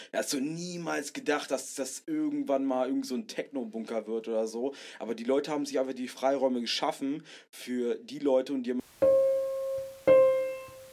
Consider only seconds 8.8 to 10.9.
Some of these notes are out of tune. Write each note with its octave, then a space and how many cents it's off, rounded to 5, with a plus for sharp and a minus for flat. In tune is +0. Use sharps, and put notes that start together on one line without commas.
C5 +45
C5 +5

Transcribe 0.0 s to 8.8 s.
Da hast du niemals gedacht, dass das irgendwann mal irgend so ein Techno-Bunker wird oder so. Aber die Leute haben sich einfach die Freiräume geschaffen für die Leute und die haben